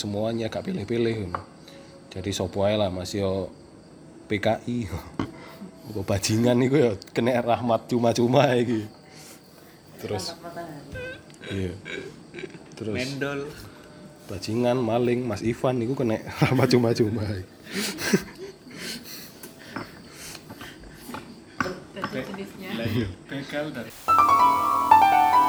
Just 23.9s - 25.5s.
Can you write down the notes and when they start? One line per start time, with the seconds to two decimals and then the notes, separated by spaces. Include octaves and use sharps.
24.08 E6
24.18 D6
24.29 C#6
24.39 B5
24.91 A5
25.02 G5
25.12 F#5
25.33 B5